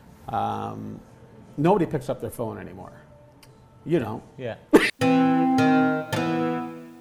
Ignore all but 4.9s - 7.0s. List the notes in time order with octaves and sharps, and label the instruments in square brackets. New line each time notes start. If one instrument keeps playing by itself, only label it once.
[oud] E3 [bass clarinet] C4
[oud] D#3
F3
[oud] E3 [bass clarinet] B3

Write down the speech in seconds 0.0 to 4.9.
Um, nobody picks up their phone anymore. You know, Yeah.